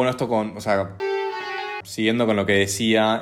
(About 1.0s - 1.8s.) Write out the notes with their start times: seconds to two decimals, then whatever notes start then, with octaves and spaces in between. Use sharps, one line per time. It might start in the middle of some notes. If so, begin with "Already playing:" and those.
Already playing: G4 A4
1.31 F#4 A4
1.41 G#4
1.49 G4
1.58 G#4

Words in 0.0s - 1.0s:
bueno, esto con, o sea,